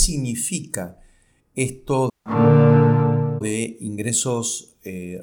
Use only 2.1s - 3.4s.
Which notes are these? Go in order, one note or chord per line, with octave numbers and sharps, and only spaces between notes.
A#2 D3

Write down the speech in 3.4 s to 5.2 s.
de ingresos eh,